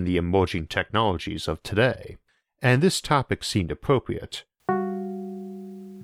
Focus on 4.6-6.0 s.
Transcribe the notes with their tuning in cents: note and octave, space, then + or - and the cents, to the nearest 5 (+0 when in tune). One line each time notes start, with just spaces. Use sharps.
G3 +0 F#4 +0 F5 +0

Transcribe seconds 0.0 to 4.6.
the emerging technologies of today. And this topic seemed appropriate,